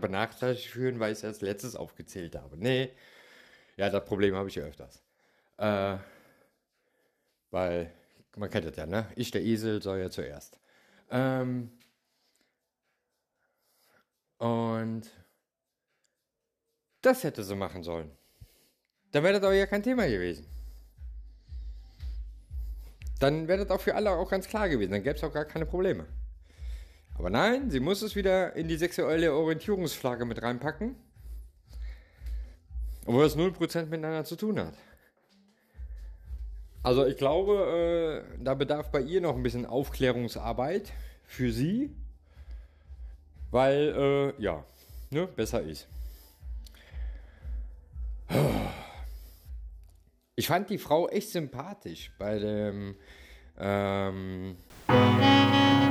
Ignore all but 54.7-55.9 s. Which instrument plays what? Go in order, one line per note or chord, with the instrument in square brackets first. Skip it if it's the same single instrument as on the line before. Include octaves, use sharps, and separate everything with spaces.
[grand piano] G#2 B2 [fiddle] B3
[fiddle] C#4
C#4
[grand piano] C#3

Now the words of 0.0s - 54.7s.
benachteiligt fühlen, weil ich es als letztes aufgezählt habe. Nee. Ja, das Problem habe ich ja öfters. Äh, weil, man kennt das ja, ne? Ich, der Esel, soll ja zuerst. Ähm, und das hätte sie machen sollen. Dann wäre das auch ja kein Thema gewesen. Dann wäre das auch für alle auch ganz klar gewesen. Dann gäbe es auch gar keine Probleme. Aber nein, sie muss es wieder in die sexuelle Orientierungsflagge mit reinpacken. Obwohl das 0% miteinander zu tun hat. Also ich glaube, äh, da bedarf bei ihr noch ein bisschen Aufklärungsarbeit für sie. Weil, äh, ja, ne, besser ist. Ich fand die Frau echt sympathisch bei dem ähm,